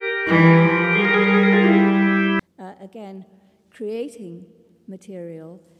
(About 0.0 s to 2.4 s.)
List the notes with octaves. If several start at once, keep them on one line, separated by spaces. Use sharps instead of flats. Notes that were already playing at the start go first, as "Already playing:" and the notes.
Already playing: G4 A#4
E3
F3
G3 G#4
A#4
G#4
A#4
G#4
A#4
F4 G#4
E4 G4